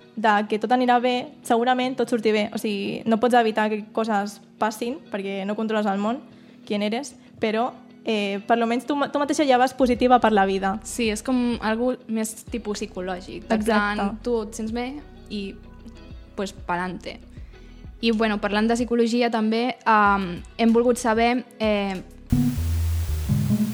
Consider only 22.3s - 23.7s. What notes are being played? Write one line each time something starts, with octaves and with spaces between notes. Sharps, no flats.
A2 D3 A#3 B3
E2
D#2
G#2 B2 D3 G#3
B2 G#3 A3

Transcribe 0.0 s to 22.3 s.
de que tot anirà bé, segurament tot surti bé. O sigui, no pots evitar que coses passin, perquè no controles el món, qui eres, però eh, per lo menys tu, tu mateixa ja vas positiva per la vida. Sí, és com algo més tipus psicològic. De Exacte. plan, tu et sents bé i pues, pa'lante. I bueno, parlant de psicologia també, eh, hem volgut saber eh,